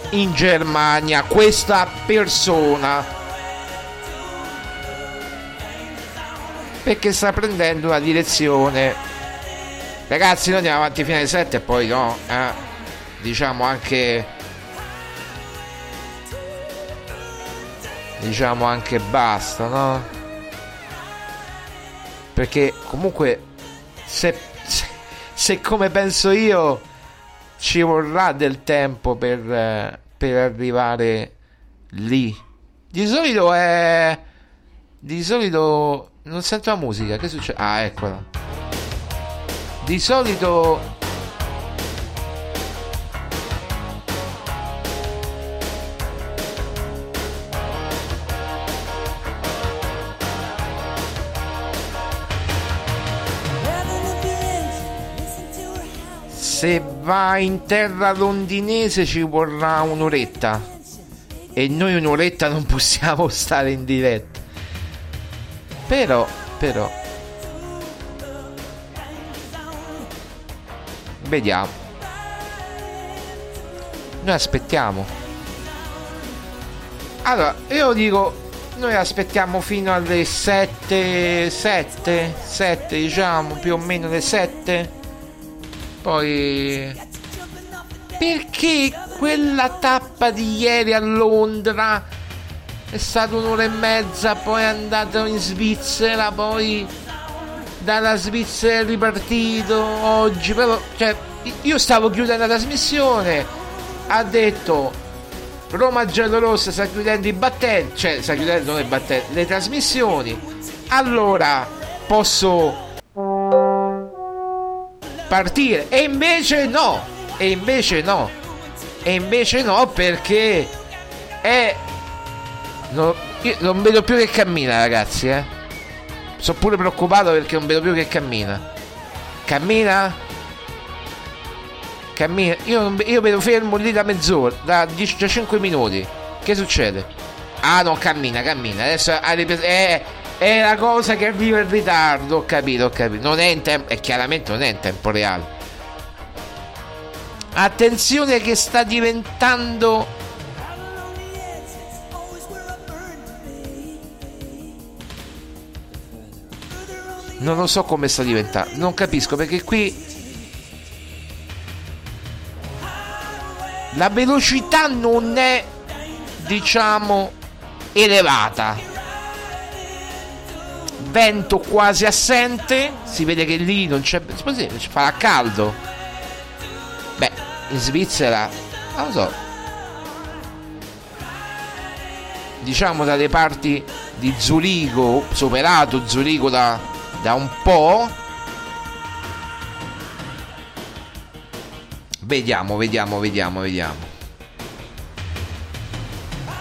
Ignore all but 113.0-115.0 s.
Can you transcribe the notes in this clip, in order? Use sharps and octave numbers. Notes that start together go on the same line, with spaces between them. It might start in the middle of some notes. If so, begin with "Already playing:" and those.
G3
C5
F#4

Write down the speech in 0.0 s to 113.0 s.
in Germania questa persona. Perché sta prendendo una direzione. Ragazzi, noi andiamo avanti fino alle 7 e poi no, eh, diciamo anche diciamo anche basta, no? Perché comunque se, se, se come penso io ci vorrà del tempo per, eh, per arrivare lì. Di solito è di solito non sento la musica, che succede? Ah, eccola. Di solito se va in terra londinese ci vorrà un'oretta. E noi un'oretta non possiamo stare in diretta. Però, però. Vediamo. Noi aspettiamo. Allora, io dico, noi aspettiamo fino alle 7, 7, 7 diciamo, più o meno le 7. Poi... Perché quella tappa di ieri a Londra è stata un'ora e mezza, poi è andato in Svizzera, poi dalla Svizzera è ripartito oggi, però, cioè, io stavo chiudendo la trasmissione, ha detto Roma Giallorossa sta chiudendo i battenti, cioè sta chiudendo non i battenti, le trasmissioni, allora posso